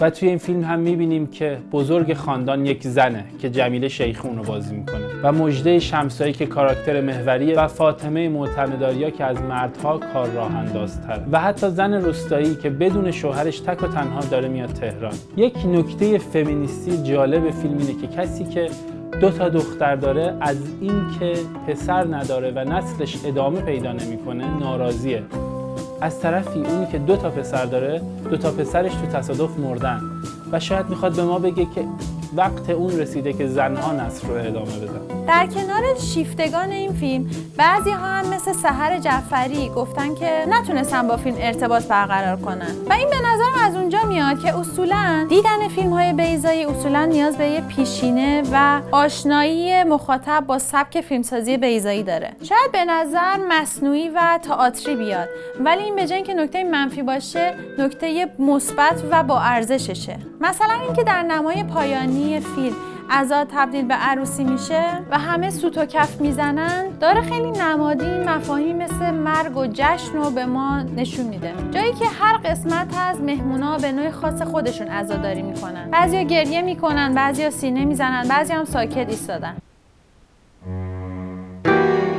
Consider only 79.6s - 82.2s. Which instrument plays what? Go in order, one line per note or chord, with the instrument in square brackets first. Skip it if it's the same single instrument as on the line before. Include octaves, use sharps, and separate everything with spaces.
[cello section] F#2
[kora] E3 G4 [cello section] G3 A#3 F#4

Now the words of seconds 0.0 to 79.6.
و توی این فیلم هم می‌بینیم که بزرگ خاندان یک زنه که جمیله شیخون رو بازی می‌کنه. و مجده شمسایی که کاراکتر محوریه و فاطمه معتمداریا که از مردها کار راه اندازتره و حتی زن روستایی که بدون شوهرش تک و تنها داره میاد تهران. یک نکته فمینیستی جالب فیلم اینه که کسی که دو تا دختر داره از اینکه پسر نداره و نسلش ادامه پیدا نمی‌کنه ناراضیه. از طرفی اونی که دو تا پسر داره دو تا پسرش تو تصادف مردن و شاید می‌خواد به ما بگه که وقت اون رسیده که زنها نصر رو ادامه بدن. در کنار شیفتگان این فیلم بعضی ها هم مثل سحر جعفری گفتن که نتونستن با فیلم ارتباط برقرار کنن. و این به نظرم از اونجا اصولا دیدن فیلم های بیزایی اصولا نیاز به یه پیشینه و آشنایی مخاطب با سبک فیلمسازی بیزایی داره. شاید به نظر مصنوعی و تئاتری بیاد ولی این به که نکته منفی باشه نکته مثبت و با ارزششه. مثلا اینکه در نمای پایانی فیلم ازاد تبدیل به عروسی میشه و همه سوت و کف می‌زنن داره خیلی نمادین مفاهیم مثل مرگ و جشن رو به ما نشون میده. جایی که هر قسمت از مهمونا به نوع خاص خودشون عزاداری می‌کنن. بعضیا گریه می‌کنن بعضیا سینه می‌زنن بعضی هم ساکت ایستادن.